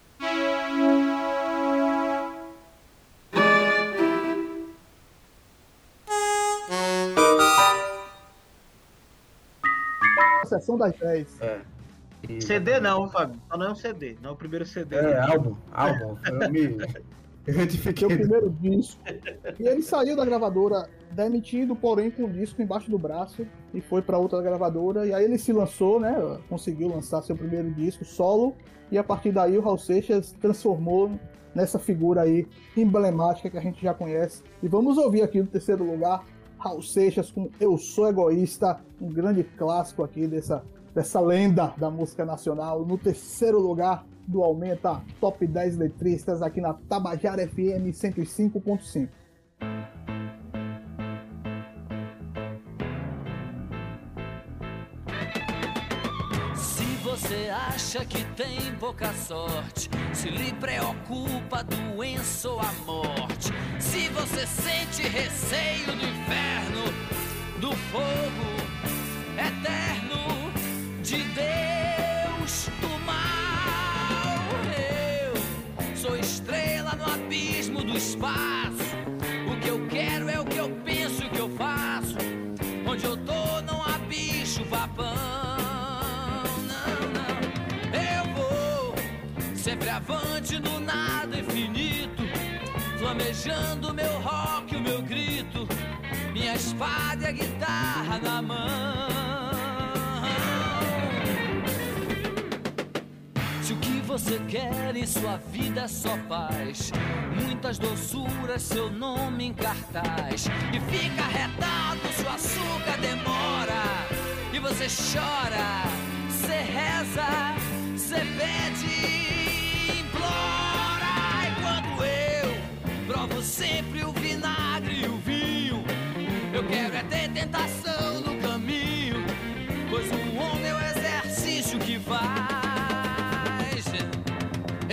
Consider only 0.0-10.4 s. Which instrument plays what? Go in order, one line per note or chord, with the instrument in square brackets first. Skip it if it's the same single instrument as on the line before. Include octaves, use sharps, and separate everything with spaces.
[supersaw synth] C#4 E4
[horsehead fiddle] G#3 D5
E4 G4
[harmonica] G#4
F#3
[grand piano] D#4 A#4 B4 [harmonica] D6
[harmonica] G4 D#6 [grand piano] F6
[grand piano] D5 G5 B5
[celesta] D#6 A#6 B6
D6 G#6 A6 C7 C#7
D5 B5 E6 A#6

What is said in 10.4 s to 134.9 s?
a sessão das 10. É. CD não, Fábio. Só não é um CD, não é o primeiro CD. É, álbum. Álbum. Eu me Seu retifiquei. primeiro disco. E ele saiu da gravadora demitido, porém com o disco embaixo do braço e foi para outra gravadora. E aí ele se lançou, né? Conseguiu lançar seu primeiro disco solo. E a partir daí o Raul Seixas transformou nessa figura aí emblemática que a gente já conhece. E vamos ouvir aqui no terceiro lugar Raul Seixas com Eu Sou Egoísta, um grande clássico aqui dessa, dessa lenda da música nacional. No terceiro lugar do Aumenta Top 10 Letristas aqui na Tabajara FM 105.5. Se você acha que tem pouca sorte, se lhe preocupa a doença ou a morte, se você sente receio do inferno, do fogo eterno de Deus, do mal, eu sou estrela no abismo do espaço. O que eu quero é o que eu penso o que eu faço. Onde eu tô não há bicho papão. Não, não. Eu vou sempre avante no nada infinito. Flamejando meu rock, o meu grito. Minha espada e a guitarra na mão. Você quer e sua vida é só paz. Muitas doçuras, seu nome em cartaz. E fica retado se o açúcar demora. E você chora, cê reza, cê pede, implora. Enquanto eu provo sempre o vinagre e o vinho. Eu quero é ter tentação no caminho. Pois o homem é o exercício que faz.